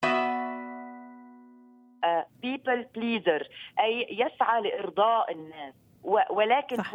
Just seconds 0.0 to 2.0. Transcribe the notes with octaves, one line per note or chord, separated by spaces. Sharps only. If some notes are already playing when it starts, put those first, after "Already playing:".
B3 F#4 D5 E5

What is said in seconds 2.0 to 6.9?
people pleaser أي يسعى لإرضاء الناس ولكن صح.